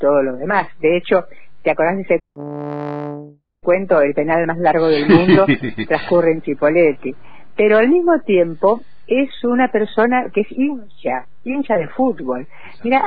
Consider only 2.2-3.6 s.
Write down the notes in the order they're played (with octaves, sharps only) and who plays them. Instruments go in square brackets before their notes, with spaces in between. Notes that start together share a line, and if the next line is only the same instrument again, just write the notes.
[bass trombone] D3